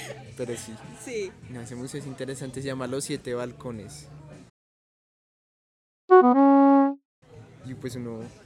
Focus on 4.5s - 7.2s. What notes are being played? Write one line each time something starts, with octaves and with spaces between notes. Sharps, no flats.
F#4
B3
C#4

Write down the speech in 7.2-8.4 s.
Y pues uno